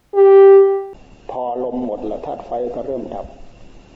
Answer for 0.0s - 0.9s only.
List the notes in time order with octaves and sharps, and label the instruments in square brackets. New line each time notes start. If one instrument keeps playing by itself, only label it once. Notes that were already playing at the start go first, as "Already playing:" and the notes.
[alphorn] G4